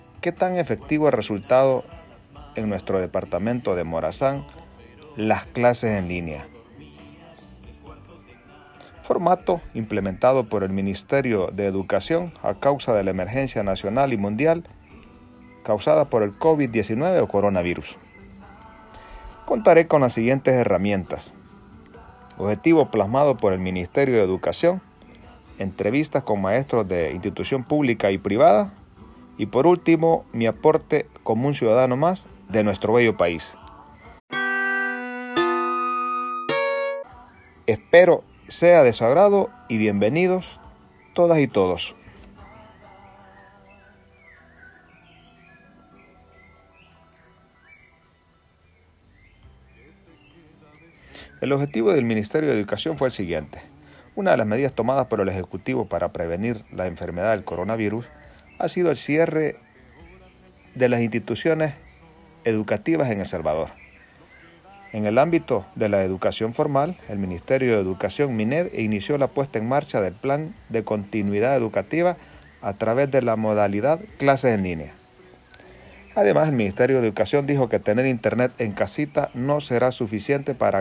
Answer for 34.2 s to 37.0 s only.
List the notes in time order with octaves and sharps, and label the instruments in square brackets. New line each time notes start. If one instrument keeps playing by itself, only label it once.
[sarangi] B3 [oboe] G4 [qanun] C#6
[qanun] F4 A5 [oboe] D#6
[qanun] A#4 [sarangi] C#5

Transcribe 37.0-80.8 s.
Espero sea de su agrado y bienvenidos todas y todos. El objetivo del Ministerio de Educación fue el siguiente. Una de las medidas tomadas por el Ejecutivo para prevenir la enfermedad del coronavirus ha sido el cierre de las instituciones educativas en El Salvador. En el ámbito de la educación formal, el Ministerio de Educación MINED inició la puesta en marcha del plan de continuidad educativa a través de la modalidad clases en línea. Además, el Ministerio de Educación dijo que tener internet en casita no será suficiente para